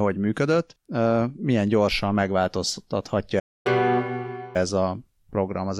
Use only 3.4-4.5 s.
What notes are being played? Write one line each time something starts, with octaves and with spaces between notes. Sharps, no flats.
B2 G3 B3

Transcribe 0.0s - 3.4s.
hogy működött, milyen gyorsan megváltoztathatja